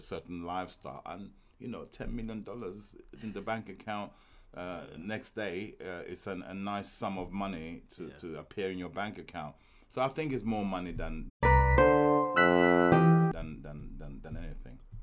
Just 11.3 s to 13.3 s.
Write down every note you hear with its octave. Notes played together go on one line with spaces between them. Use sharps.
C2 B4 D5 A#5 B6
D3 C5 C6
F2 E6 F#6 B6
E3 G4 D#5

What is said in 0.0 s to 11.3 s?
a certain lifestyle, and you know, ten million dollars in the bank account. Uh, next day, uh, it's an, a nice sum of money to, to appear in your bank account. So I think it's more money than